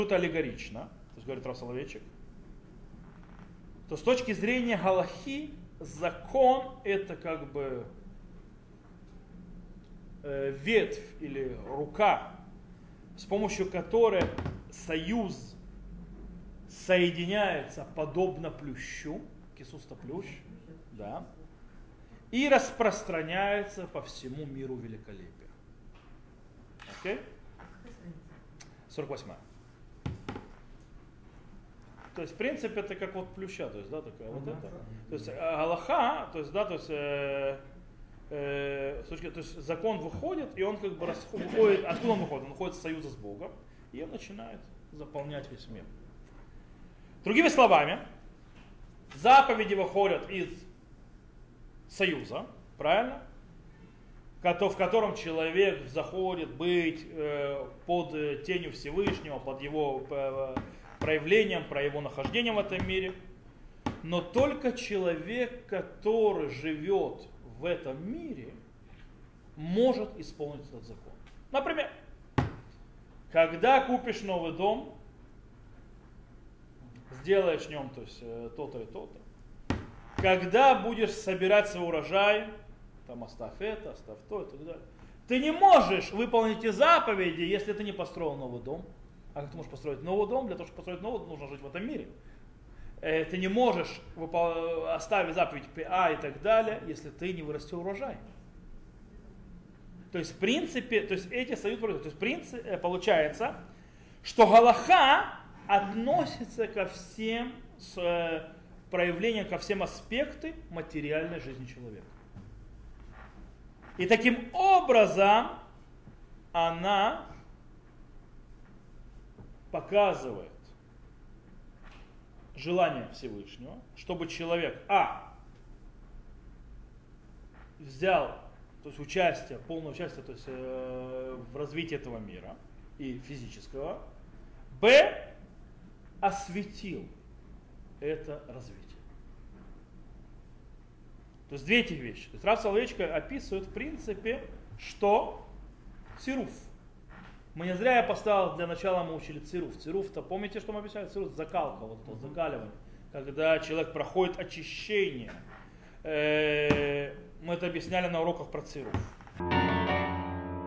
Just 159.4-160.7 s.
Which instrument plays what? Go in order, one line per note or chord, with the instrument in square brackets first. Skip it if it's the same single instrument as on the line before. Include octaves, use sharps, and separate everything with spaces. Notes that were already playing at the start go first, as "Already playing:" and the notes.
Already playing: [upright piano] F2
[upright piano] F#2 [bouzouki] D4 F#4 A#4
[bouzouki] A3
D4 F#4 A#4